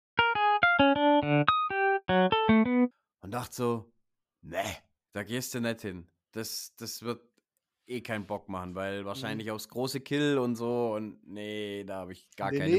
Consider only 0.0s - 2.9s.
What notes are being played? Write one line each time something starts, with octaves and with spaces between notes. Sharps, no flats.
A#4
G#4
F5
C#4
D4
D3
D#6
G4
F#3
A4
A3
B3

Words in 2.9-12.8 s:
und dachte so: „Ne, da gehst du nicht hin. Das das wird eh keinen Bock machen, weil Mhm. wahrscheinlich aufs große Kill und so und ne, da habe ich gar Ne, keine ne,